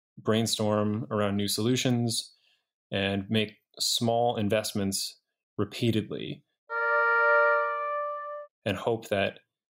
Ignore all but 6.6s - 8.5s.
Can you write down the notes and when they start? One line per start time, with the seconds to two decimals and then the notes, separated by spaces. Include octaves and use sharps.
6.71 A#4 D5